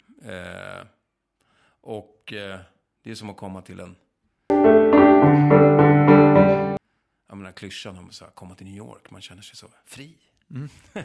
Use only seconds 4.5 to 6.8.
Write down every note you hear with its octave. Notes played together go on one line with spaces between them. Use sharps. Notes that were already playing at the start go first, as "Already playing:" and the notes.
Already playing: D4 G4
A3
D4 G4
D3
G3 D4 A4
D3
G3 D4 A4
G3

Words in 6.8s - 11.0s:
jag menar klyschan om att komma till New York. Man känner sig så fri.